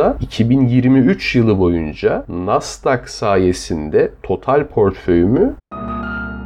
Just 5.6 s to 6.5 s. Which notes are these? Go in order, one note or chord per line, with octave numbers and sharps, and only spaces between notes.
C2 A#2 D#6
D#6
F6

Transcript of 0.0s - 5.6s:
da 2023 yılı boyunca Nasdaq sayesinde total portföyümü